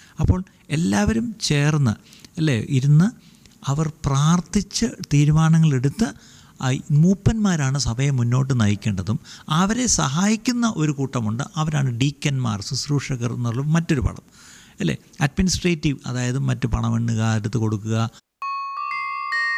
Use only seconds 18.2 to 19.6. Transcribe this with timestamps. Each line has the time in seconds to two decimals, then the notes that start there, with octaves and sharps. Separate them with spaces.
18.42 C#6
18.77 D6
18.91 C7
19.32 A#6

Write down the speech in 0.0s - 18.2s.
അപ്പോൾ എല്ലാവരും ചേർന്ന് അല്ലേ ഇരുന്ന് അവർ പ്രാർത്ഥിച്ച് തീരുമാനങ്ങളെടുത്ത് മൂപ്പന്മാരാണ് സഭയെ മുന്നോട്ട് നയിക്കേണ്ടതും. അവരെ സഹായിക്കുന്ന ഒരു കൂട്ടമുണ്ട്. അവരാണ് ഡീക്കന്മാർ ശുശ്രൂഷകർ എന്നുള്ള മറ്റൊരു പടം. അല്ലേ അഡ്മിനിസ്ട്രേറ്റീവ് അതായത് മറ്റ് പണം എണ്ണുക എടുത്ത് കൊടുക്കുക